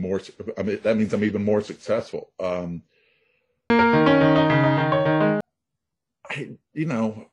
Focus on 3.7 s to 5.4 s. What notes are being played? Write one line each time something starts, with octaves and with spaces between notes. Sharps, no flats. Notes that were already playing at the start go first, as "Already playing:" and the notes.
Already playing: A#3
A#4
D#3
C#4
D#3
D#4
C#3
D#4
D#3
C#5
D#3
G#3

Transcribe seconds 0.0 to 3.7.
more. I mean, that means I'm even more successful. Um,